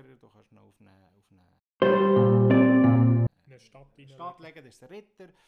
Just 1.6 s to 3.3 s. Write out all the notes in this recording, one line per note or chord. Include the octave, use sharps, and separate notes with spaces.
G3 C5
A#2
C4 D5
A#2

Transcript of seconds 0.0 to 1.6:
Du kannst ihn auf eine, auf eine,